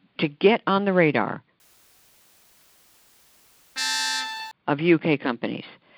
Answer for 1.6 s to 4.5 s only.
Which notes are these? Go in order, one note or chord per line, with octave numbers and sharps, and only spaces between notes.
C4 A5